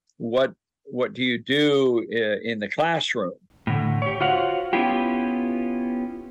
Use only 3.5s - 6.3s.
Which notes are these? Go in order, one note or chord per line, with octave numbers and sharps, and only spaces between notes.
A2 D3
G4 C#5
F4 F#4 C5 C#5 F5 F#5
B3 C#4 E4 F4 G4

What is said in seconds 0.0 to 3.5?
what what do you do in the classroom?